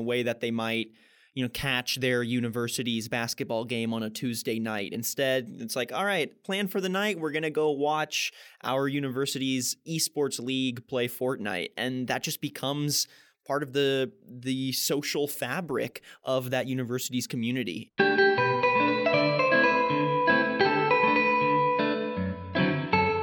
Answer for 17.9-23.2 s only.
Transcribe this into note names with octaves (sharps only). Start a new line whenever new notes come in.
A3 D4 G4
G4
B2 B4
B4
A3 D4
B4
E5
D3 D5
C5
A3 C4 E4
B4
D3
A3 C4 E4
G4
D3 A4
B4
A3 D4
B4
D3
A3 D4
F#2
D3 F#3 C4 E4
F#2 A4